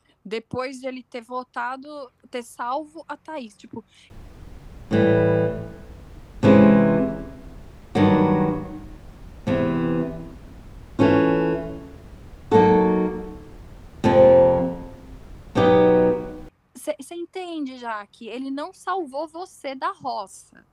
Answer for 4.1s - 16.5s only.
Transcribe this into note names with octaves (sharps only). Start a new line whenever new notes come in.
A2 E3 G3
C3 E3 G#3 C#4 E4
G2 D#3 F#3 A#3
E2 C3 E3
E3 A3 C#4 F4
F#3 A#3 D#4 F#4 A4
F2 C3 F3 A#3
B2 F#3 B3 D#4 G4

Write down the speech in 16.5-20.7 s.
você entende já que ele não salvou você da roça.